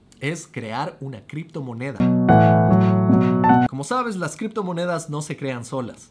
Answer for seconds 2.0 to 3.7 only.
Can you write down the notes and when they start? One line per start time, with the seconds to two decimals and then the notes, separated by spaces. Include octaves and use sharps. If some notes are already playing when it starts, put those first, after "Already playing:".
Already playing: B2 F#3
2.29 A2 E3 F#5
2.68 A2 F#3
3.09 B2 F#3
3.44 A5
3.49 B2 F#5